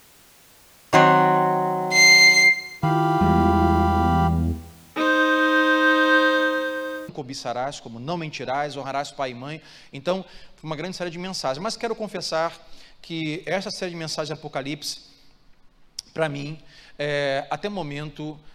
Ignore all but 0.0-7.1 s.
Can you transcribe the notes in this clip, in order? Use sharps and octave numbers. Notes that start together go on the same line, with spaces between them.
D#3 F#3 C4
C7
D#3 E4 F4 G4 F5 B5
E2 G3 G#3
D#4 C5